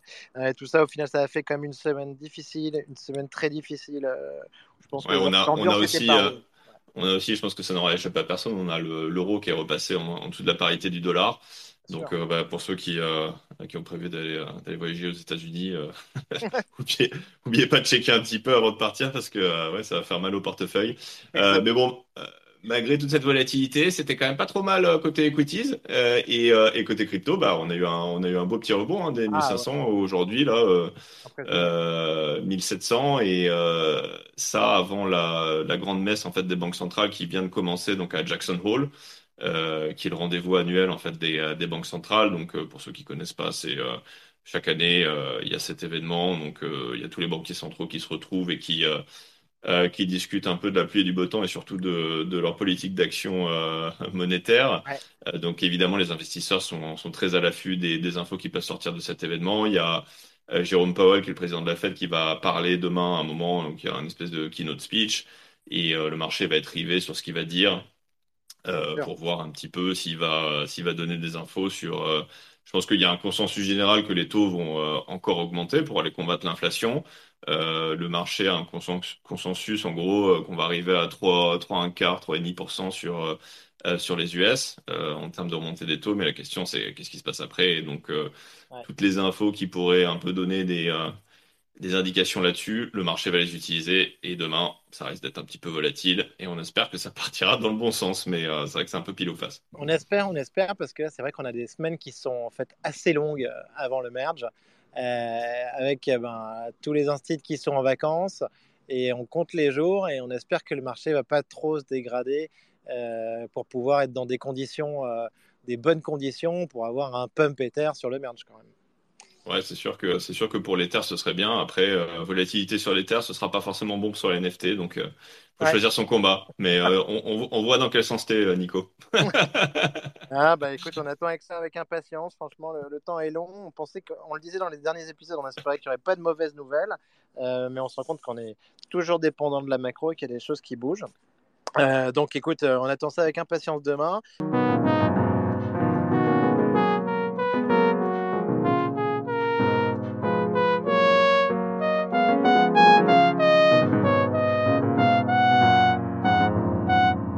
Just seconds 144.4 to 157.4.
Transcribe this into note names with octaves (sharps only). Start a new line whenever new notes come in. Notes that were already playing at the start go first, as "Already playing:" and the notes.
Already playing: D#3 F#3
B2 D#3 B3
A#2 C#3
G#2 B2 D#4
F#2 A#2
G#2 B2
F3
B2 D#3
B2 D#3
B2 D#3 F#4
A#3 C#4
G#3 B3
G#3 B3
F#3 A#3 G#4
A#4
B4
G#3 B3
B3
F#3 A#3 A#4
F#4
F3 G#3
B2 D#3
A#2 C#3 F4
G#4
A#4
G#2 B2
F3 G#3 B4
B4
F#3 A#3 C#5
F#3 A#3
D#5
G#3 B3 F5
A#3 C#4
G#3 B3 F#5
F3 G#3
F#3 A#3 G#5
F3 G#3
D#3 F#3
C#3 F3 F5
D#5
B2 D#3
G#2 B2
G#2 B2
G#2 B2 C#5
D#5
A#2 C#3
A#2 C#3
G#2 B2 F5
F#5
B2
F#2 A#2
F2 G#2 F#5
F2 G#2
F#2 A#2
F#5